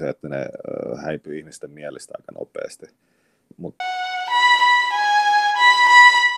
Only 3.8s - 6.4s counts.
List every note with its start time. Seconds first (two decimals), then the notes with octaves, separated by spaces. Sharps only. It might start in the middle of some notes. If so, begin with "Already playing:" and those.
Already playing: F#5
4.30 B5
4.62 B5
4.93 G#5
5.57 B5
5.90 B5